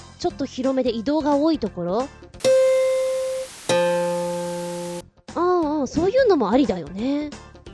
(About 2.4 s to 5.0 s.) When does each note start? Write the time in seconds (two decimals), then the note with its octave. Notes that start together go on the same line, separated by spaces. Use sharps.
2.44 C5
3.69 F3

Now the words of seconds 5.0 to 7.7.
ああ、そういうのもありだよね。